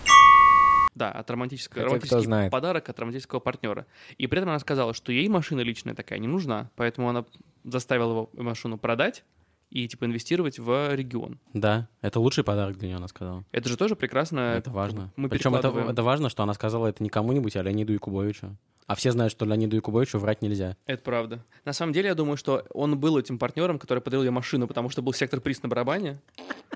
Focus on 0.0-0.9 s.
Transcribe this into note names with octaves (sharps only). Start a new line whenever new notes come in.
C#6 D6 B6 C#7 F7